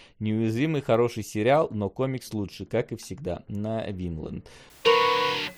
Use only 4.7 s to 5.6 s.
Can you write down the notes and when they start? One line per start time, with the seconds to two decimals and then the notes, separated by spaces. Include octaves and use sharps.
4.86 D3 F#3 A#4 B4 C#6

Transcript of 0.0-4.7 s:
Неуязвимый хороший сериал, но комикс лучше, как и всегда, на Винленд.